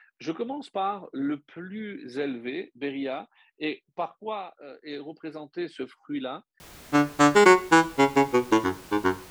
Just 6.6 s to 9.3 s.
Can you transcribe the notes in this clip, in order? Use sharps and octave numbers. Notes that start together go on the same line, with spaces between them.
D3
D3
G#3
F#3
E3
C#3
C#3
B2
A2
F#2
G#2
F#2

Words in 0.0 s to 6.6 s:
Je commence par le plus élevé, Beria, et par quoi euh, est représenté ce fruit-là?